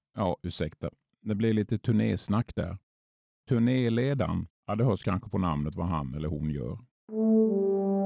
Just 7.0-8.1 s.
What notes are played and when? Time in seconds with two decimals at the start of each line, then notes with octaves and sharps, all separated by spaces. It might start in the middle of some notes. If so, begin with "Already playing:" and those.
7.12 A3
7.44 G3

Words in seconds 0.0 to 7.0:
ja ursäkta, det blev lite turnésnack där. Turnéledaren, ja det hörs kanske på namnet vad han eller hon gör.